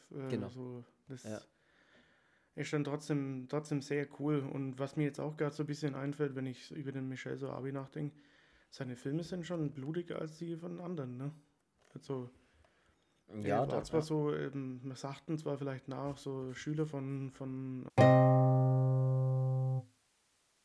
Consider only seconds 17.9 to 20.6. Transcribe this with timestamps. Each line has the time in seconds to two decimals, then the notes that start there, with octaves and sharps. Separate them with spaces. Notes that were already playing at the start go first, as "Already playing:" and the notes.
17.98 C3 D#5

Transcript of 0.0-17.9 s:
Äh, Genau. So, das Ja. ist dann trotzdem, trotzdem sehr cool. Und was mir jetzt auch gerade so ein bisschen einfällt, wenn ich über den Michel Soavi nachdenke, seine Filme sind schon blutiger als die von anderen, ne? Also, ja, er war zwar so, ähm, man sagten zwar vielleicht nach, so Schüler von, von